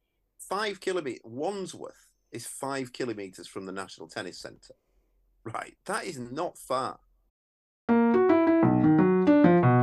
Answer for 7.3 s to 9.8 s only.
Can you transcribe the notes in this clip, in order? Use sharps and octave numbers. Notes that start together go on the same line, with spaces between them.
A#3
F#4
E4
E4
B1
D#3
F#3
D4
F3
B2